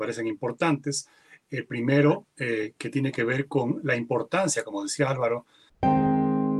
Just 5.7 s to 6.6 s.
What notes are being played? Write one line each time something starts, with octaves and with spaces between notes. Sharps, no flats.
D#3 G#3 C4 G5